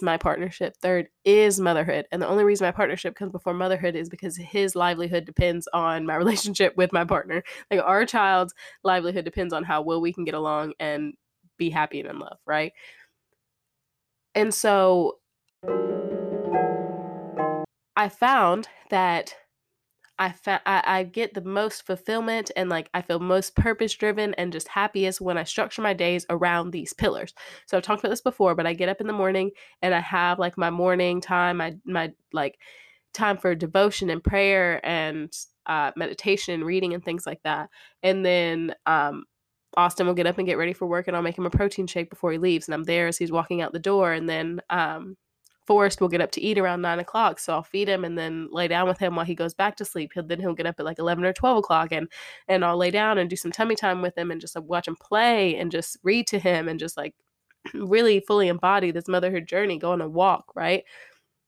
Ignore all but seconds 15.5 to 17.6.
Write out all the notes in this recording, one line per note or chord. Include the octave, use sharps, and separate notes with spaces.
F#3
F3 G3 D4 F#4 A#4
F#3 G#3
F#3 G#3
F#3 G#3
F3
E3 F#3 A#4 D5 F#5 A5
D#3 F3 A#4 D#5 G5 C6